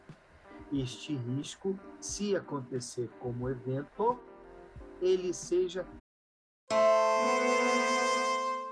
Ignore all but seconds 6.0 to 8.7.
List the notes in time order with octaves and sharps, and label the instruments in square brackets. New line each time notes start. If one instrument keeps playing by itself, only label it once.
[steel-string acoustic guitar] A3 [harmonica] C5
[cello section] B3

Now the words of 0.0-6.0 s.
Este risco, se acontecer como evento, ele seja